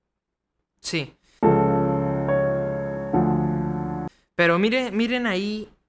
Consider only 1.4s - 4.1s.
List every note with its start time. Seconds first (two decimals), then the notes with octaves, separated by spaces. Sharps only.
1.43 C#2 C#3 F3 A4
2.28 C#5
3.13 D2 D3 F3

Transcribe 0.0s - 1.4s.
Sí,